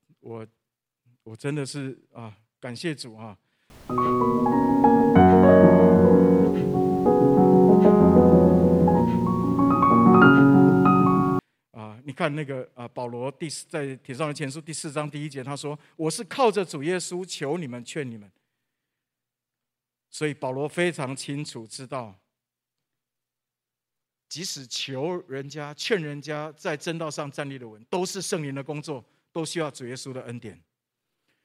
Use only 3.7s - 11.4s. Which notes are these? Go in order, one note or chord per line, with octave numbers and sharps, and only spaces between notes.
B2 D#6
C#6
B2 D#6
A#3 B5
B2
G#5
C#4 A#5
C#4
A#3 G#5
A#3
F#2 F#5
A#3
C#5
A#3 D#5
F3
A#3
F#2
B4
C#4 A#4
C#4
F#3 G#4
C#3
C#3 F#4
F#3
B3 G#4
C#3
F#3
F#3
G#3
G#3
F2
B3
F3 C#5
B3
B3
F3
G#5
A#2 A#5
F#3
F#3 C#6
C#4
C#4 C#6
C#4 D#6
C#6
A#2
F#3
D#6
C#3 F6
C#3
F#3
C#3
F#3 D#6
C#3
C#6
F#3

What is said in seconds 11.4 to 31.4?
啊，你看那个啊，保罗第四在帖撒罗尼迦前书第四章第一节，他说：“我是靠着主耶稣求你们，劝你们。”所以保罗非常清楚知道，即使求人家、劝人家在正道上站立的稳，都是圣灵的工作，都需要主耶稣的恩典。